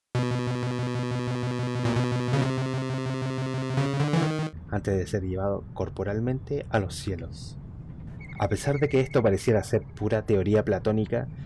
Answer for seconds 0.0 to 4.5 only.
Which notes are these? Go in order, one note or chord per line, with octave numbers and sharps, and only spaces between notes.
B2
A#2
B2
C#3
C3
C#3
D3
E3
D#3